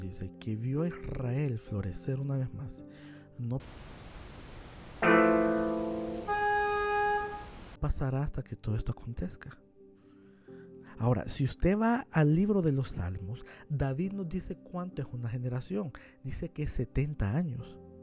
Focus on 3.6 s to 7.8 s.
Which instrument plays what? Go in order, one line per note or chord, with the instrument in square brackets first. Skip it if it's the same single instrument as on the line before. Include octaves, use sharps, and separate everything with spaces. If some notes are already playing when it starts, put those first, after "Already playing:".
[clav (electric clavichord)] E3 F3 A3
[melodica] G#4